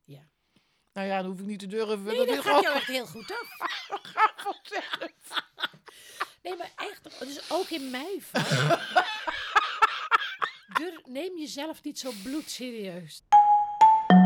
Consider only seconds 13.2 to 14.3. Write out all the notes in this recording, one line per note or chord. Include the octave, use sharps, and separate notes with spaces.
G#5
A5
F#3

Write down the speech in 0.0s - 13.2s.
Ja. Nou ja, dan hoef ik niet te durven. Nee, dat dat is gaat jou echt heel goed af. Nee, maar echt, dus ook in mijn vak. Dur- neem jezelf niet zo bloedserieus.